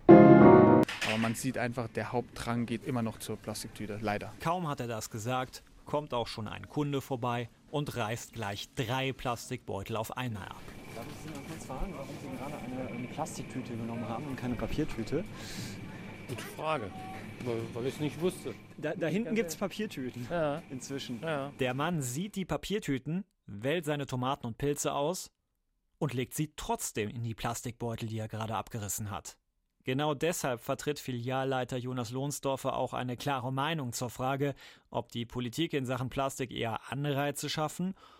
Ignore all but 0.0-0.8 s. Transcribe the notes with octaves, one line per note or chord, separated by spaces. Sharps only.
C#3 F3 G#3 F4
A#2 F#3 B3 D#4 F#4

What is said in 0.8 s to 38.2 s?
Aber man sieht einfach, der Hauptdrang geht immer noch zur Plastiktüte, leider. Kaum hat er das gesagt, kommt auch schon ein Kunde vorbei und reißt gleich drei Plastikbeutel auf einmal ab. Darf ich Sie mal kurz fragen, warum Sie gerade eine, eine Plastiktüte genommen haben und keine Papiertüte? Gute Frage. Weil, weil ich es nicht wusste. Da, da hinten gibt es Papiertüten. Ja. Inzwischen. Ja. Der Mann sieht die Papiertüten, wählt seine Tomaten und Pilze aus und legt sie trotzdem in die Plastikbeutel, die er gerade abgerissen hat. Genau deshalb vertritt Filialleiter Jonas Lohnsdorfer auch eine klare Meinung zur Frage, ob die Politik in Sachen Plastik eher Anreize schaffen